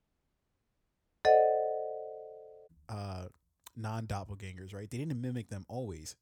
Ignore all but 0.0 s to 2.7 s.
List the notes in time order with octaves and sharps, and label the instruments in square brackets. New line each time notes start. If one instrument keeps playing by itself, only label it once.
[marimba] A4 C5 D5 D#5 F#5